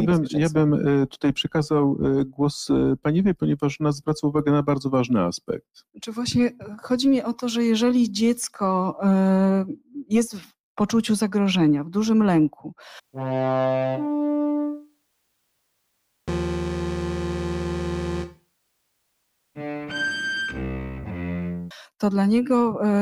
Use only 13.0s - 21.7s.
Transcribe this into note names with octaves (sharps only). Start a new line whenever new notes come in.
C3
D4
D#2 F3
D3
G6
C2
F2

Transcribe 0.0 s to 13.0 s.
Ja bym, ja bym e, tutaj przekazał e, głos e, Pani wie, ponieważ ona zwraca uwagę na bardzo ważny aspekt. Czy właśnie chodzi mi o to, że jeżeli dziecko jest w poczuciu zagrożenia, w dużym lęku,